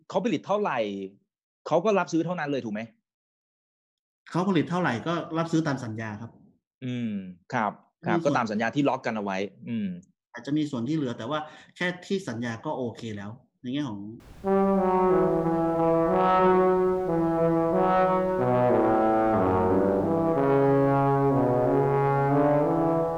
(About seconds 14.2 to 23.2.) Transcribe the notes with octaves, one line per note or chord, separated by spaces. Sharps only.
G3
F#3
E3
E3
E3
F#3
F#3
E3
E3
F#3
B2
A2
F#2
G2
E3
C#3
B2
C#3
D3
E3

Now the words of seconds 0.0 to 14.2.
เขาผลิตเท่าไหร่เขาก็รับซื้อเท่านั้นเลยถูกไหมเขาผลิตเท่าไหร่ก็รับซื้อตามสัญญาครับอืมครับครับมีส่วนก็ตามสัญญาที่ล็อกกันเอาไว้อืมอาจจะมีส่วนที่เหลือแต่ว่าแค่ที่สัญญาก็โอเคแล้วในแง่ของ